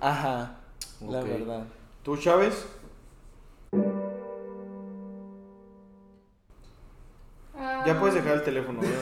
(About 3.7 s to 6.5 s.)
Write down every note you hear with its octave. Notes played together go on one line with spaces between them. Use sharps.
G3 A#3 B4 D5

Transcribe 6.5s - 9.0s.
Ya Ah, puedes dejar el teléfono, ¿eh?